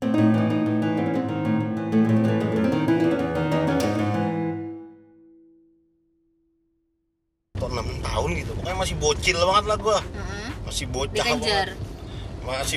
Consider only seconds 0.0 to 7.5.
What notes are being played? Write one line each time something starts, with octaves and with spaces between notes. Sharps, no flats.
A2 C4
A2 D#4
E3 D#4
A2 D#4
A2
E3
G#2 C4
C#4
G#2 C4
D#3
A2
A2
E3
A2 A3
A2 G#3
C4
E3 G#3 A3
F#2 G#3
F#2 A3
C4
D#3
E3 E4
E2 E4
C#4
E2
D#3
E2 D#4
E2 C#4
G#2 D#4
G#2 D#4
E3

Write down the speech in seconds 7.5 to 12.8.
atau 6 tahun gitu. Pokoknya masih bocil banget lah gua Heeh. masih masih bocah Dikejar. banget. Masih